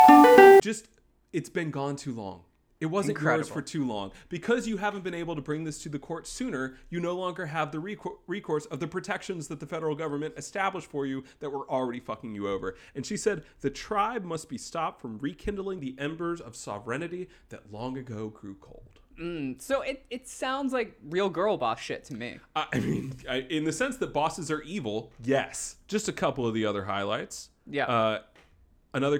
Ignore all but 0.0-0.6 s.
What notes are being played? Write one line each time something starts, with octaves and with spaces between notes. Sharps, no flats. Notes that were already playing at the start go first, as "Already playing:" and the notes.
Already playing: F#5 A5
D4
B4
G4